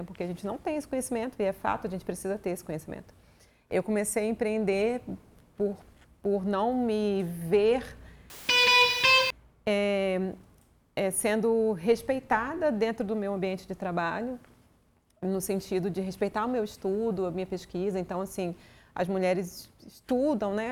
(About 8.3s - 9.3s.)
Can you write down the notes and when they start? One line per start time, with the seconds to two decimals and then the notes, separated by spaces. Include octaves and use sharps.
8.50 B4
8.68 B4
9.04 C5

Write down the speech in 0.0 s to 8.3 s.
Porque a gente não tem esse conhecimento e é fato, a gente precisa ter esse conhecimento. Eu comecei a empreender por por não me ver